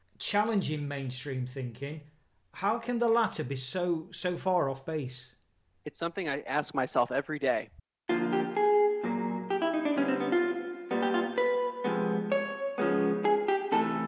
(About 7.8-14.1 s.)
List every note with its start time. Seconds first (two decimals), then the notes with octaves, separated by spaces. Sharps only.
8.09 D3 F3 A#3 F4
8.33 G4
8.57 G#4
9.03 A#2 F#3 A#3
9.50 G4
9.62 E4
9.74 D#4
9.85 D4
9.96 D3 G3 B3 C#4
10.08 C4
10.20 B3
10.32 F4
10.91 A#2 G3 B3
11.02 G4
11.14 F4
11.38 B4
11.84 C3 F3 G#3 B3
12.32 C#5
12.78 C#3 F3 G#3 B3
13.25 G#4
13.48 G4
13.72 C3 E3 A3 A4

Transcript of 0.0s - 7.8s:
challenging mainstream thinking, how can the latter be so so far off base? It's something I ask myself every day.